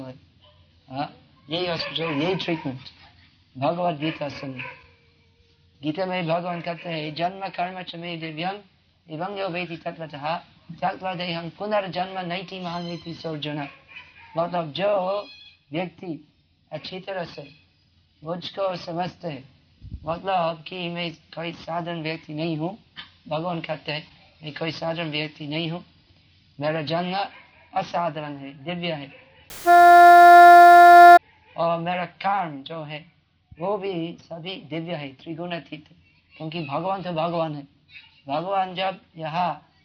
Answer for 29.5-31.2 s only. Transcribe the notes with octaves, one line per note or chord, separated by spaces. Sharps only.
F4